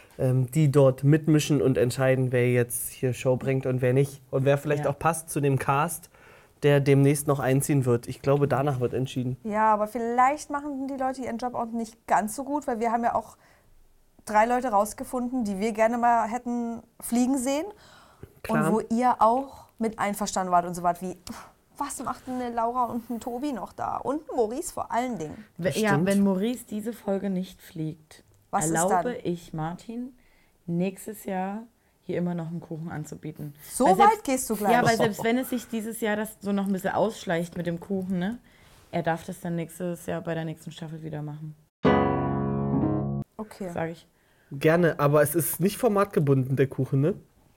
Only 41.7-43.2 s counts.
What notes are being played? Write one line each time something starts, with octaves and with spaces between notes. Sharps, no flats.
C#2 F#2 C#3 G#3 B3
F#2
G#2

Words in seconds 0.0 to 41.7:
ähm, die dort mitmischen und entscheiden, wer jetzt hier Show bringt und wer nicht. Und wer vielleicht Ja. auch passt zu dem Cast, der demnächst noch einziehen wird. Ich glaube, danach wird entschieden. Ja, aber vielleicht machen die Leute ihren Job auch nicht ganz so gut, weil wir haben ja auch drei Leute rausgefunden, die wir gerne mal hätten fliegen sehen. Klar. Und wo ihr auch mit einverstanden wart und so wart wie, was macht denn eine Laura und ein Tobi noch da? Und ein Maurice vor allen Dingen. Ja, stimmt. wenn Maurice diese Folge nicht fliegt, Was ist erlaube dann? ich Martin nächstes Jahr hier immer noch einen Kuchen anzubieten. So Weil weit gehst du gleich? Ja, weil selbst wenn es sich dieses Jahr das so noch ein bisschen ausschleicht mit dem Kuchen, ne, er darf das dann nächstes Jahr bei der nächsten Staffel wieder machen,